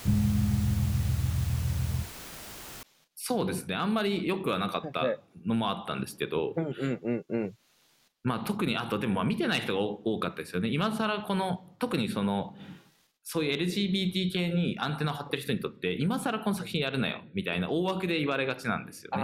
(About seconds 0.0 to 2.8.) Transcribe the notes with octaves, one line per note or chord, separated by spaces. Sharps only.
E1 C2 G#2 G#3